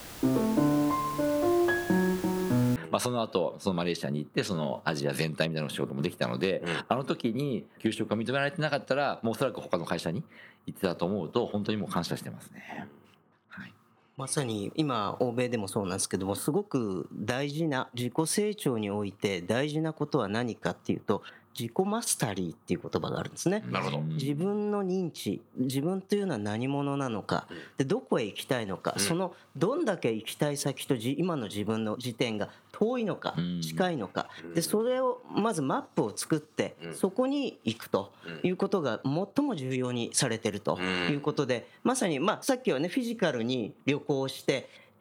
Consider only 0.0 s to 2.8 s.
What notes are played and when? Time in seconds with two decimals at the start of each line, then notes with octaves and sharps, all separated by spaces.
0.23 C3
0.36 A3
0.57 D3
0.90 C6
1.18 D4
1.42 F4
1.68 G#6
1.90 F#3
2.24 F#3
2.50 B2